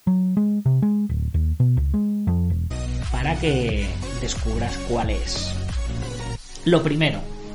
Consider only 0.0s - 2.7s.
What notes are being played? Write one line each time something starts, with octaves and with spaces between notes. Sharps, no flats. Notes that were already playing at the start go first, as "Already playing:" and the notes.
F#3
G#3
C3
G#3
D1
D#2
B2
C#2
G#3
F2
E1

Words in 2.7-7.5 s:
para que descubras cuál es. Lo primero